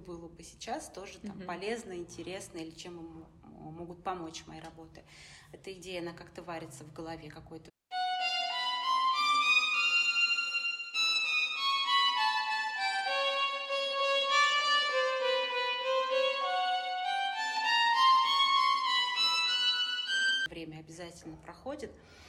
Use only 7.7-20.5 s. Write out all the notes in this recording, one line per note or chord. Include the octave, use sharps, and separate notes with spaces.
F#5
F5
B5
C6
D6
D#6
F6
E6
D#6
C#6
B5
A5
A5
G5
C#5
C#5
C#5
D5
D5
C5
B4
B4
C5
C#5
F#5
G5
A5
A#5
C6
C#6
C6
B5
E6
F#6
G6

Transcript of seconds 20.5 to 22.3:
время, обязательно проходит.